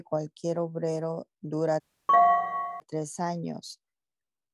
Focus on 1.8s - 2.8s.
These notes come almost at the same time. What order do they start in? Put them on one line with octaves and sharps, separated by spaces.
C#6 F5 F#5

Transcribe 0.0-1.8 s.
cualquier obrero dura